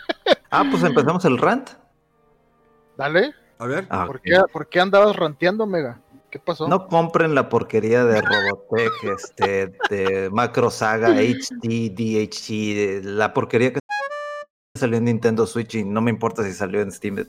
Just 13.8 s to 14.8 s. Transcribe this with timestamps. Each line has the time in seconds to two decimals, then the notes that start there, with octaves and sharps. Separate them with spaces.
13.91 G#5
14.00 C#5
14.10 D5